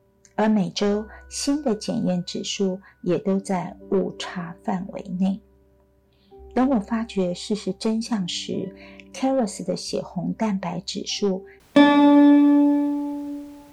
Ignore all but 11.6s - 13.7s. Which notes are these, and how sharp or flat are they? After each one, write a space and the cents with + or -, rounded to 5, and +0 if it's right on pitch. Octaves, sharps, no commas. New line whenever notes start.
D4 -30